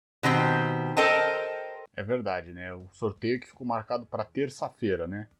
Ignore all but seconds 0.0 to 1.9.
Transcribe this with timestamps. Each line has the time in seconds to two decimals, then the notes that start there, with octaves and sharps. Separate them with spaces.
0.23 B2 D#3 C4 G4
0.97 A4 A#4 C5 D#5 G5 A5